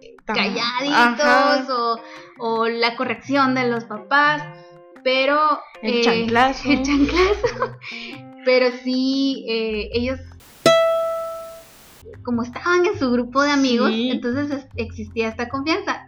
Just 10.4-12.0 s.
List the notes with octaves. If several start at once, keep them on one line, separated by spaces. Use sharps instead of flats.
E5